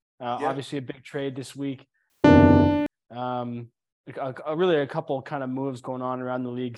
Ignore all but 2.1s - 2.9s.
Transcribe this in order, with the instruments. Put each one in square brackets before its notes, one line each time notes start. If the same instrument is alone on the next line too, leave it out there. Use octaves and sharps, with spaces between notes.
[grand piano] F#1 E2 C3 D#3 [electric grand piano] D4